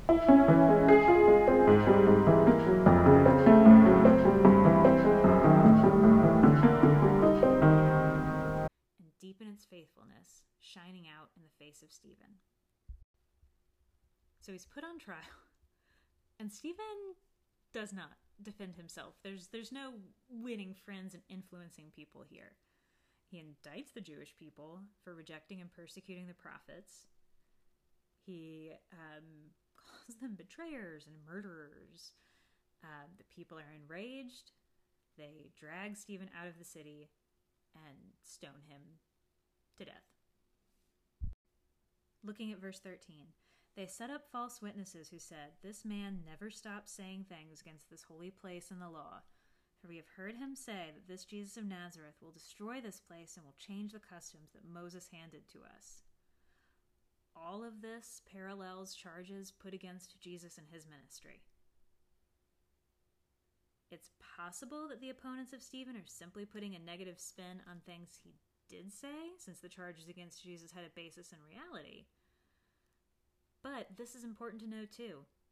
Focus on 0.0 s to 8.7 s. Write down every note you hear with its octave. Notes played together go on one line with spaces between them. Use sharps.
E4
C#4
E3
G#3
G#4
F4
G#3
C4
G#2
G3
G#2
E3
A#3
F#3
F2
C#3
C4
A3
A2
F#3
C4
G3
G2
E3
C4
G#3
F#2
D#3
A2
G3
A2
E3
D3
A#3
D3
G3
D#4
C4
D#3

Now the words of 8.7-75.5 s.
and deepen its faithfulness, shining out in the face of Stephen. So he's put on trial, and Stephen does not defend himself. There's there's no winning friends and influencing people here. He indicts the Jewish people for rejecting and persecuting the prophets. He um, calls them betrayers and murderers. Uh, the people are enraged. They drag Stephen out of the city and stone him to death. Looking at verse 13, they set up false witnesses who said, This man never stops saying things against this holy place and the law. For we have heard him say that this Jesus of Nazareth will destroy this place and will change the customs that Moses handed to us. All of this parallels charges put against Jesus and his ministry. It's possible that the opponents of Stephen are simply putting a negative spin on things he did say, since the charges against Jesus had a basis in reality. But this is important to know too.